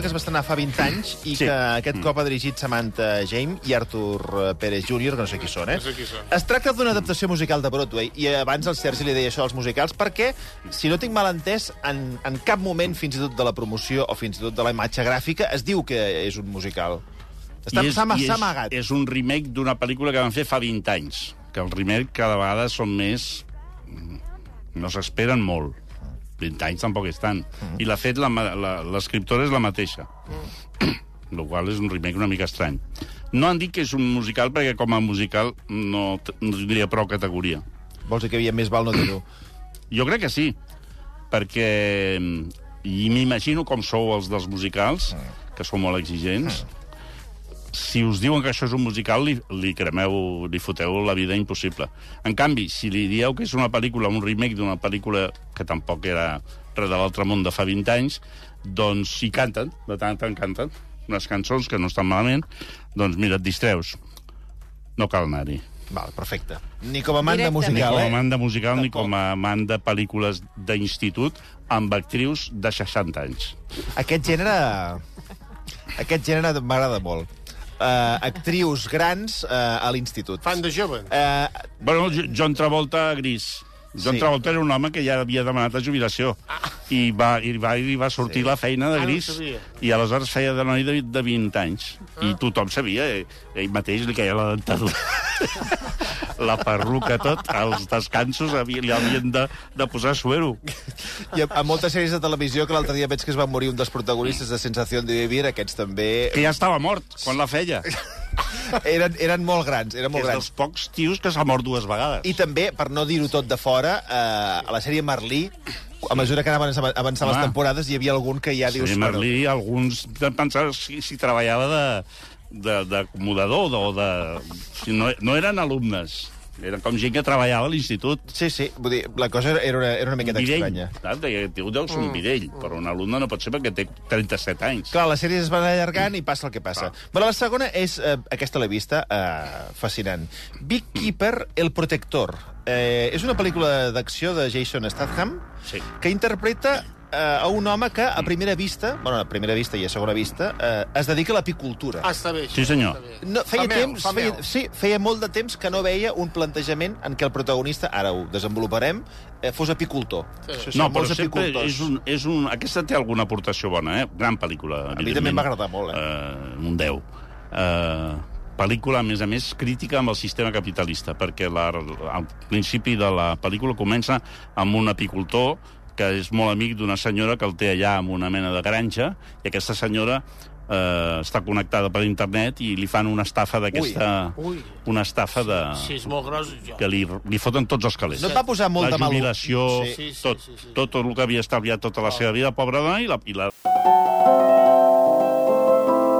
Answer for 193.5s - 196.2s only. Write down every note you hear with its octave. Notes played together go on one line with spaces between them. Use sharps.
F#5
G5
F#3 F#5 A5
E5 G5
F#5
C4 E5 G5
D#5
E5
F#5
C4 E5 G5
D#3
E5 G5
A3 C5 E5
C5 E5
C4 E4 G4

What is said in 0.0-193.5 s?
que es va estrenar fa 20 anys i Sí. que aquest cop ha dirigit Samantha James i Arthur eh, Pérez Jr., que no sé qui són, eh? No sé qui són. Es tracta d'una adaptació musical de Broadway i abans el Sergi li deia això als musicals perquè, si no tinc mal entès, en, en cap moment, fins i tot de la promoció o fins i tot de la imatge gràfica, es diu que és un musical. Està, és, s'ha amagat. és un remake d'una pel·lícula que van fer fa 20 anys. Que els remakes cada vegada són més... No s'esperen molt. 20 anys tampoc és tant. I l'ha fet l'escriptora és la mateixa. El qual és un remake una mica estrany. No han dit que és un musical perquè com a musical no, no tindria prou categoria. Vols dir que havia més val no dir-ho? Jo crec que sí, perquè... I m'imagino com sou els dels musicals, que sou molt exigents. Si us diuen que això és un musical, li, li cremeu, li foteu la vida impossible. En canvi, si li dieu que és una pel·lícula, un remake d'una pel·lícula que tampoc era res de l'altre món de fa 20 anys, doncs hi canten, de tant en tant canten, unes cançons que no estan malament, doncs mira, et distreus. No cal anar-hi. Val, perfecte. Ni com a amant de Directament. Ni musical, com a eh? amant de musical ni com a amant de pel·lícules d'institut amb actrius de 60 anys. Aquest gènere... Aquest gènere m'agrada molt. Uh, actrius grans uh, a l'institut. Fan de jove. Uh, Bueno, Jo- John Travolta gris. John Sí. Travolta era un home que ja havia demanat la jubilació. I va, i va, i va sortir la feina de Ah, no gris. i aleshores feia de noi de, de 20 anys. I tothom sabia, eh, ell mateix li caia la dentadura. La perruca tot, als descansos havia, li havien de, de posar suero. I a, a moltes sèries de televisió que l'altre dia veig que es va morir un dels protagonistes de Sensació de Vivir, aquests també que ja estava mort quan la feia eren, eren molt grans, eren molt és grans. dels pocs tios que s'ha mort dues vegades. I també, per no dir-ho tot de fora, eh, a la sèrie Merlí, a mesura que anaven avan- avançant les temporades, hi havia algun que ja dius... Sí, Merlí, alguns de pensar si, si treballava de de- d'acomodador o de... Si no, no eren alumnes, eren com gent que treballava a l'institut. Sí, sí, vull dir, la cosa era una, era una miqueta estranya. Saps? Deia, tio, deu ser un videll, però un alumne no pot ser perquè té 37 anys. Clar, les sèries es van allargant i passa el que passa. Però la segona és, eh, aquesta l'he vista, eh, fascinant. Big Keeper, El Protector. Eh, és una pel·lícula d'acció de Jason Statham Sí. que interpreta eh, a un home que a primera vista, bueno, a primera vista i a segona vista, eh, es dedica a l'apicultura. Ah, està bé, això. Sí, senyor. No, feia Fa temps, fa mel. feia, sí, feia molt de temps que no veia un plantejament en què el protagonista, ara ho desenvoluparem, eh, fos apicultor. Sí. Això No, però sempre apicultors. és un, és un... Aquesta té alguna aportació bona, eh? Gran pel·lícula, A mi també evidentment. em va agradar molt, eh? Uh, un 10. Uh, pel·lícula, a més a més, crítica amb el sistema capitalista, perquè la, al principi de la pel·lícula comença amb un apicultor que és molt amic d'una senyora que el té allà amb una mena de granja, i aquesta senyora eh, està connectada per internet i li fan una estafa d'aquesta... Una estafa de... Si és molt gros, jo. que li, li foten tots els calés. No et va posar molt la de mal... jubilació, Sí. Sí, sí, tot, sí, sí. tot el que havia estalviat tota la seva vida, pobra dona, i la, i la